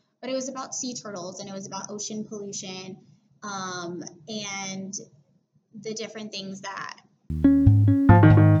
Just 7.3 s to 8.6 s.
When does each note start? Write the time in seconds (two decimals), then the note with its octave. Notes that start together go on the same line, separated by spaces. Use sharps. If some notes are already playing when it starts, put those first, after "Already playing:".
Already playing: D#2
7.44 C#4
7.66 G#2
7.88 C#4
8.09 G#2 F3
8.23 D#3
8.30 G#2
8.37 D#3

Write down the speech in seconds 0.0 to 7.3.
but it was about sea turtles and it was about ocean pollution um, and the different things that